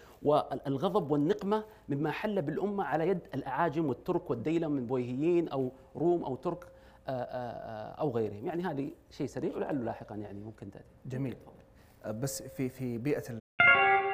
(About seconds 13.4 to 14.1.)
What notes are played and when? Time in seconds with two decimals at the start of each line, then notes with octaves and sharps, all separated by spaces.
13.60 F5
13.67 C#5
13.75 G4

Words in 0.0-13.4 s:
والغضب والنقمة مما حل بالأمة على يد الأعاجم والترك والديلم من بويهيين أو روم أو ترك أو غيرهم. يعني هذه شيء سريع ولعله لاحقا يعني ممكن تأتي. جميل. آه، بس في في بيئة